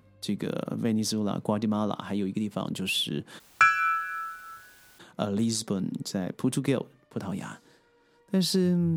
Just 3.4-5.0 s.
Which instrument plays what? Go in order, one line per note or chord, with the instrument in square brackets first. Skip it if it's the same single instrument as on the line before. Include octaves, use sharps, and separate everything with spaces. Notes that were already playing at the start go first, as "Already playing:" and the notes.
[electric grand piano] E6 F#6 G#6 D7